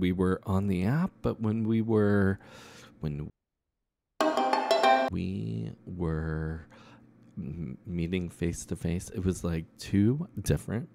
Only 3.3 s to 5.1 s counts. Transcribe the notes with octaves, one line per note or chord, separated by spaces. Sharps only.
D#4
C4
A5
E5
C4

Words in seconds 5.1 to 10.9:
we were meeting face to face it was like two different